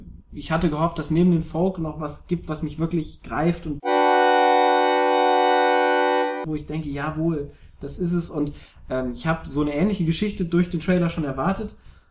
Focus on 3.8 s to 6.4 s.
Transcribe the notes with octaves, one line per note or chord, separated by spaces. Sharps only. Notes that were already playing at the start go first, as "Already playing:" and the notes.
D4 F#4 B4 F#5 G5